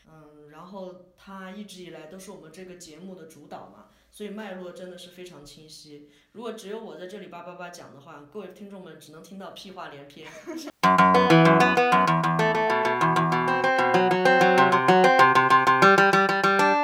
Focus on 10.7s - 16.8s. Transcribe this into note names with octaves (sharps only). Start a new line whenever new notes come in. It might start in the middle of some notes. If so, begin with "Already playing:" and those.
F#2
F#2
B3
E3
F#2
B3
B3
F#2
E2
E2
A3
A3
B2
B2
E2
E2
B2
C4
C4
B2
F#3
F#3
C4
F#3
C3
C3
F#3
C4
C3
C3
C3
C3
G3
G3
G3
G3
G3
D4